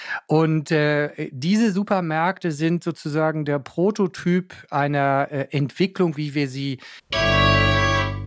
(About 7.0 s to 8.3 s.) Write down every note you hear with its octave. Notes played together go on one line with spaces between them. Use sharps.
G1 E4 G4 C#5 E5